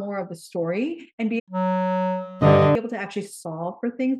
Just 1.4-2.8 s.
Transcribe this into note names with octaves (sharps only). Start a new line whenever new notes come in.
F#3
G2 D3 D#5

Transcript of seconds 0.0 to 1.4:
more of the story and be